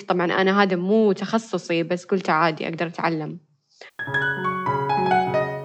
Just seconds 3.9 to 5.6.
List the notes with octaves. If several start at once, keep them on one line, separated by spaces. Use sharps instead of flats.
G#6
C#3
G#6
F#6
F#3
C#6
C#3 B5
G#5
F#3
G#5
F#5
C#3
D#5